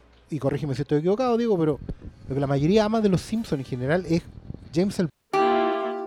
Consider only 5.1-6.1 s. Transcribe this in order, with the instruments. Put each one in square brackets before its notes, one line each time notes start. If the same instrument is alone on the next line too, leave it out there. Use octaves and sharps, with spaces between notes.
[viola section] A#3 E4 F4 [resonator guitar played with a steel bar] G4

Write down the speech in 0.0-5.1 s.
y corrígeme si estoy equivocado, digo, pero lo que la mayoría ama de los Simpsons en general es James L.